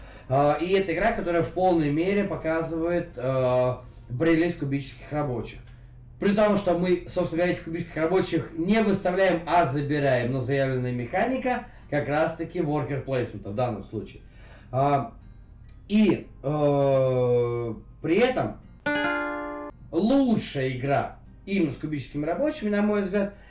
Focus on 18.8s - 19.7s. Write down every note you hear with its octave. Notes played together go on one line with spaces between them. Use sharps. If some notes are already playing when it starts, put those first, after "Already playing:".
D4
G#4
F4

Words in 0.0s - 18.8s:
Э, и это игра, которая в полной мере показывает э, прелесть кубических рабочих. При том, что мы, собственно говоря, этих кубических рабочих не выставляем, а забираем, но заявленная механика как раз-таки worker placement в данном случае. Э, и э, при этом